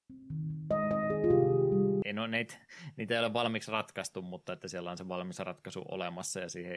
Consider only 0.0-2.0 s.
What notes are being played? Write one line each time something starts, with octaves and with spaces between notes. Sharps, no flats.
C4
D#3
D#3
G#3 D#5
C4 D#5
D#3 G#4
F4
C3 G4
D#3
G3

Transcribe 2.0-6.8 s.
En ole, niitä, niitä ei ole valmiiksi ratkaistu, mutta että siellä on se valmis ratkaisu olemassa ja siihen